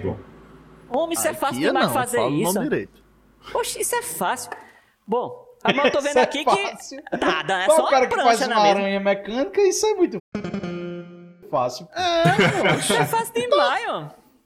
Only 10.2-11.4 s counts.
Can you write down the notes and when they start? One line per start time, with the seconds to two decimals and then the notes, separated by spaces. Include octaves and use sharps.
10.35 G#3
10.44 F3
10.54 G3
10.63 F3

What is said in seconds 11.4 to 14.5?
fácil. Isso é fácil demais, ó.